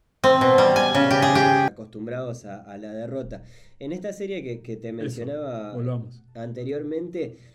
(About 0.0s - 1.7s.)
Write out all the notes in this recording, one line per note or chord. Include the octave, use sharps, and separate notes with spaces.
C4
B2
G3
G#5
C#3
G4
G#4
G4